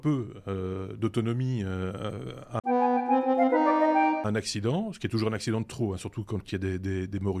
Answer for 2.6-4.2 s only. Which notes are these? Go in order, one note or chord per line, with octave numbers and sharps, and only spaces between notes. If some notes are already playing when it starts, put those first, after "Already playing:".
B3 G5
G#5
G5
C4 G#5
C4
C4 F5
D#4 B4
D5
D#5
G5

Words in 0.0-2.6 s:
peu d'autonomie a